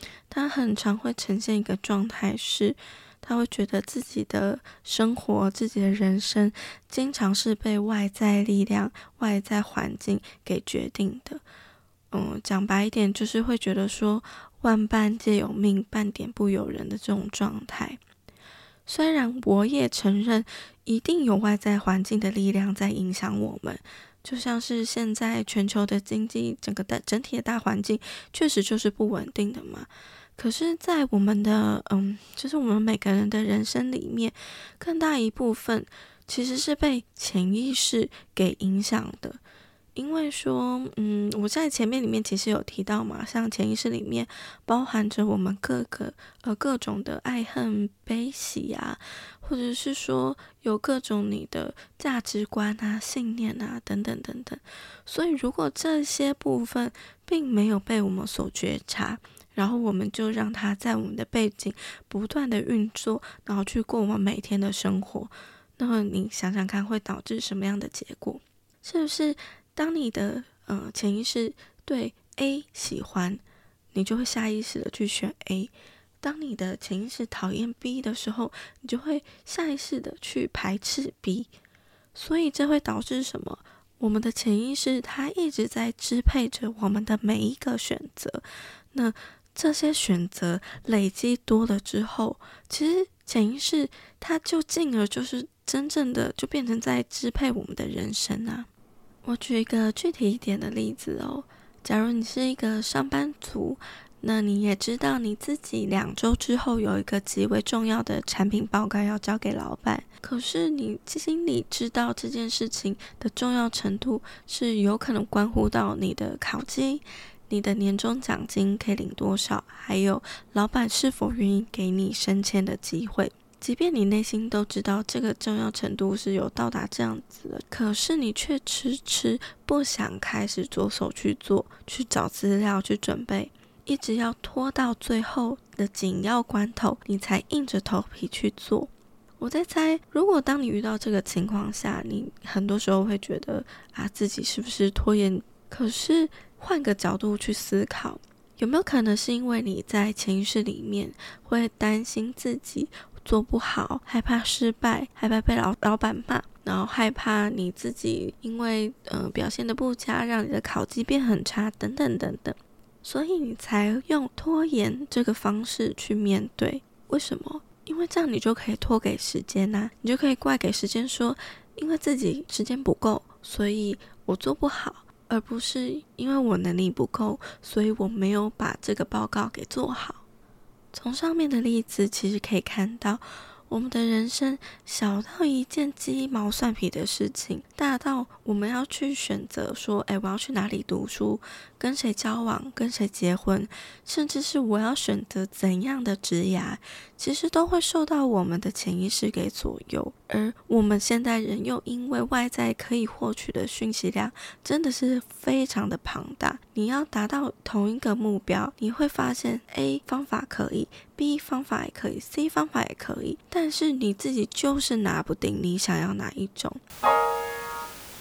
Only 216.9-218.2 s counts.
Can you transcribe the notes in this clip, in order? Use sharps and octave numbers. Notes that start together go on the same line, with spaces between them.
A#4 C#5 D#5 F5 G#5 D#6